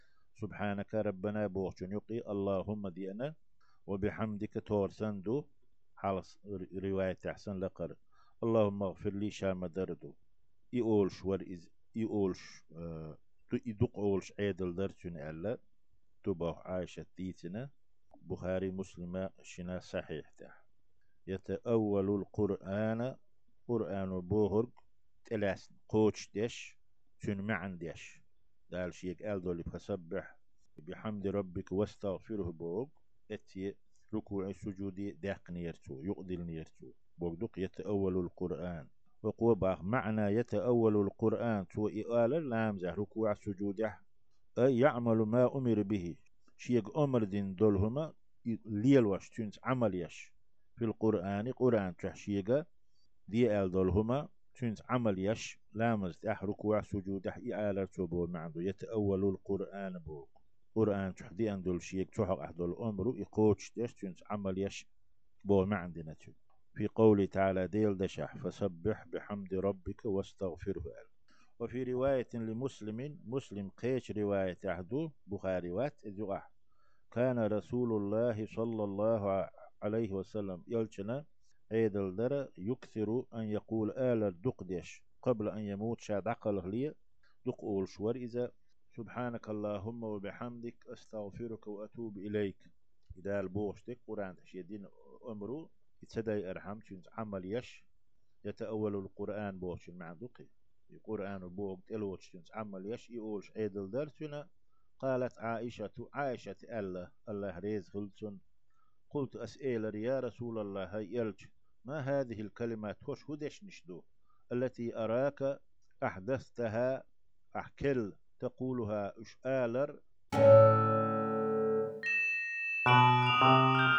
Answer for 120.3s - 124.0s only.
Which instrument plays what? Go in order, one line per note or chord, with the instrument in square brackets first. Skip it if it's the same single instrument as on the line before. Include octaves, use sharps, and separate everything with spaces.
[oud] A2 D3 C#4
[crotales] A#6 E7
[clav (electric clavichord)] B2 [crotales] F#6 D7 F#7
[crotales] D#6 F7
[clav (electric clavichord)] C3
[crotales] F6 G6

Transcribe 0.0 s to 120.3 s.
سبحانك ربنا بوغشن يقي اللهم دينا. وبحمدك تورسن دو حالس رواية تحسن لقر. اللهم اغفر لي شام دردو. إيولش ور إز إيولش تو إدوق أولش عيدل درتون ألا. تباه عائشة ديتنا بخاري مسلمة شنا صحيح تح يتأول القرآن قرآن بوهرق تلاس قوش ديش شن معن ديش دال شيك قال دولي فسبح بحمد ربك واستغفره بوغ اتي ركوع سجودي داق نيرتو يقدل نيرتو بوغدق يتأول القرآن. وقوة باخ معنى يتأول القرآن تو إقال لامزة ركوع سجوده أي يعمل ما أمر به. شيك أمر دين دولهما ليل واش تنس عمل يش. في القرآن قرآن تحشيقة دي آل دولهما تنس عمل يش لامز تح ركوع سجود تح إعالة تبو معدو يتأول القرآن بو قرآن تحدي أندول شيك تحق أحدول أمرو إقوتش ديش تنس عمل يش بو معدنا تن في قول تعالى ديل دشح فسبح بحمد ربك واستغفره أل وفي رواية لمسلم مسلم قيش رواية أحدو بخاري وات كان رسول الله صلى الله عليه وسلم يلچنا عيد الدرة يكثر أن يقول آل الدقدش قبل أن يموت شاد عقله لي دق شور إذا سبحانك اللهم وبحمدك أستغفرك وأتوب إليك. إذا البوشتك قرآن تشيدين أمرو يتسدى أرحم عمل يش يتأول القرآن بوش مع دقي. القرآن بوغ تلوش عمل يش يقولش عيد الدرة قالت عائشة عائشة الله الله ريز قلت أسئل يا رسول الله هاي يلج ما هذه الكلمات وش هدش نشدو؟ التي أراك أحدثتها أحكل تقولها إش آلر